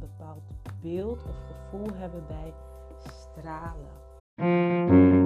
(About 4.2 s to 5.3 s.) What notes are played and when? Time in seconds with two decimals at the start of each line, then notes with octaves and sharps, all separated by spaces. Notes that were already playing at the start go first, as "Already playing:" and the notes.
4.40 F3
4.88 F#2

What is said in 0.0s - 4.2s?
bepaald beeld of gevoel hebben bij stralen,